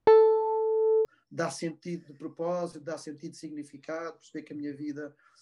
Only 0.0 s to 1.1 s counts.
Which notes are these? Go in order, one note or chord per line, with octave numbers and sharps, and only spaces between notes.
A4